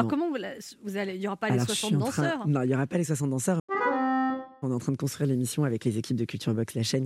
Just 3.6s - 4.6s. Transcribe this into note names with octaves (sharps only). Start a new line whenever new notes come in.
G4
G#4
B4
C#4
C4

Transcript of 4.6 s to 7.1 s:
On est en train de construire l'émission avec les équipes de Culture Box, la chaîne,